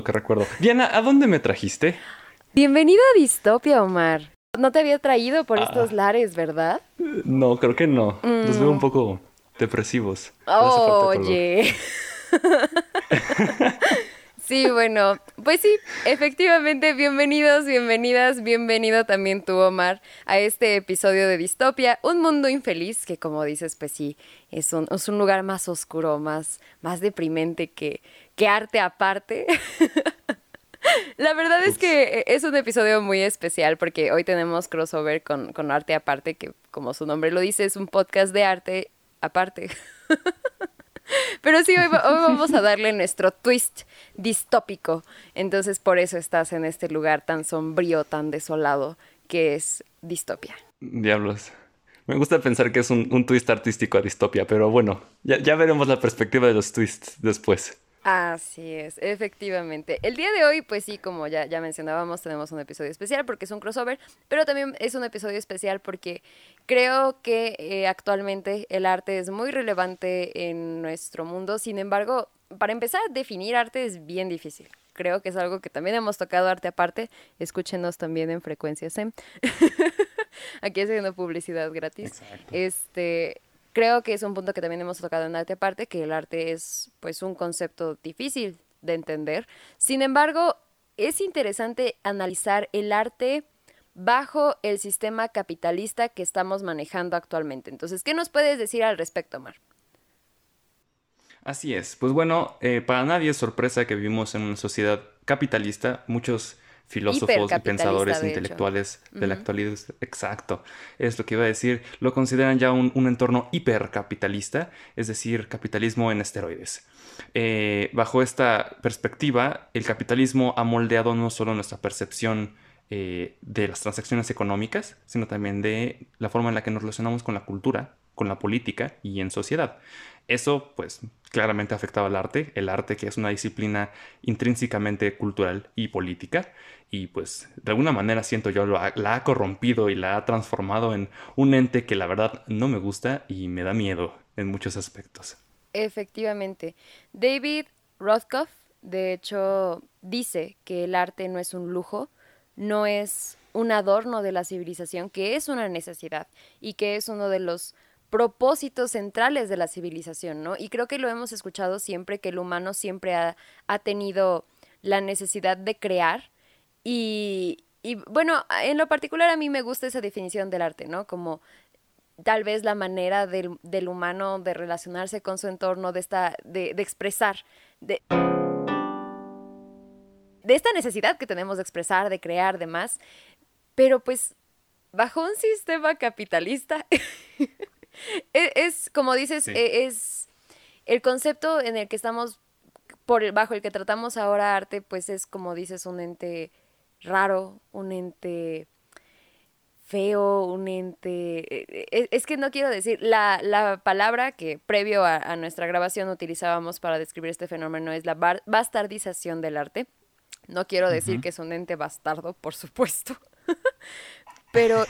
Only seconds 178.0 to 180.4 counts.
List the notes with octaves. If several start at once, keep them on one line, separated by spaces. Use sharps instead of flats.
C#3 F3 G#3 B3
G3 D4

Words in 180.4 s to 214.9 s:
de esta necesidad que tenemos de expresar, de crear, demás. Pero pues, bajo un sistema capitalista, es, es, como dices, Sí. e- es el concepto en el que estamos, por el, bajo el que tratamos ahora arte, pues es como dices, un ente raro, un ente feo, un ente... eh, Es, es que no quiero decir, la, la palabra que previo a, a nuestra grabación utilizábamos para describir este fenómeno es la bar- bastardización del arte. No quiero decir que es un ente bastardo, por supuesto, pero